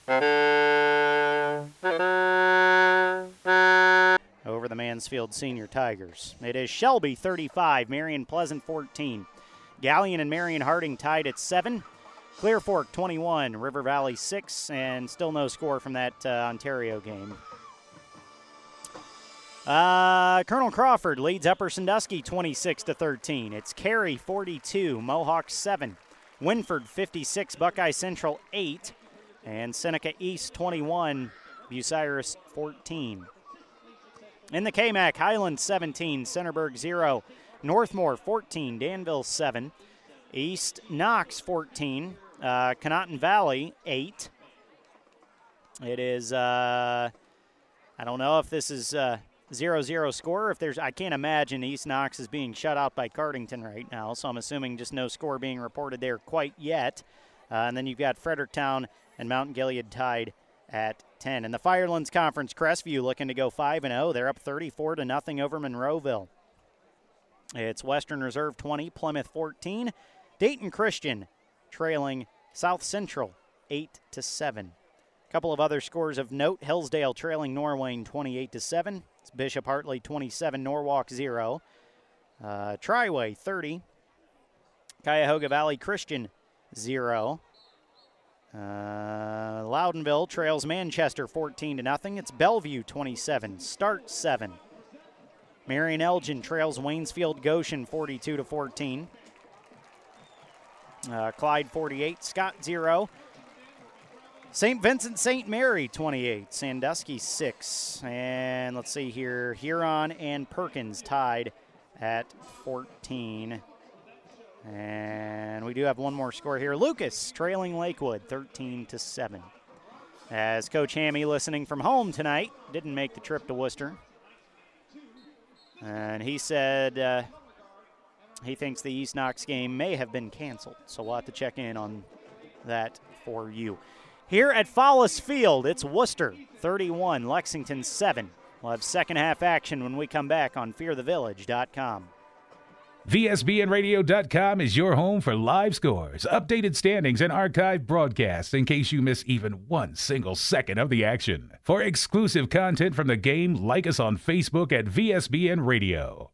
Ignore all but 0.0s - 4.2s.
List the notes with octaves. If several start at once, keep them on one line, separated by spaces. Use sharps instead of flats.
C3
D3
F#3
E3
F#3
F#3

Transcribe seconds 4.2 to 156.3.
over the Mansfield Senior Tigers. It is Shelby 35, Marion Pleasant 14. Galion and Marion Harding tied at 7. Clear Fork 21, River Valley 6, and still no score from that uh, Ontario game. Uh, Colonel Crawford leads Upper Sandusky 26 to 13. It's Carey 42, Mohawk 7. Wynford 56, Buckeye Central 8, and Seneca East 21, Bucyrus 14. In the KMAC, Highland 17, Centerburg 0, Northmor 14, Danville 7, East Knox 14, uh, Conotton Valley 8. It is, uh, I don't know if this is. Uh, zero zero score. If there's, I can't imagine East Knox is being shut out by Cardington right now, so I'm assuming just no score being reported there quite yet. Uh, and then you've got Fredericktown and Mount Gilead tied at 10. In the Firelands Conference, Crestview looking to go 5 and 0. They're up 34 to nothing over Monroeville. It's Western Reserve 20, Plymouth 14. Dayton Christian trailing South Central 8 to 7. A couple of other scores of note: Hillsdale trailing Norwayne 28 to 7. It's Bishop Hartley 27, Norwalk 0. Uh, Triway 30. Cuyahoga Valley Christian 0. Uh, Loudonville trails Manchester 14 to nothing. It's Bellevue 27, Start 7. Marion Elgin trails Waynesfield Goshen 42 to 14. Uh, Clyde 48, Scott 0. St. Vincent St. Mary 28, Sandusky 6. And let's see here, Huron and Perkins tied at 14. And we do have one more score here. Lucas trailing Lakewood 13 to 7. As Coach Hammy listening from home tonight didn't make the trip to Wooster. And he said uh, he thinks the East Knox game may have been canceled. So we'll have to check in on that for you. Here at Follis Field, it's Wooster 31, Lexington 7. We'll have second half action when we come back on fearthevillage.com. VSBNradio.com is your home for live scores, updated standings, and archived broadcasts in case you miss even one single second of the action. For exclusive content from the game, like us on Facebook at VSBN Radio.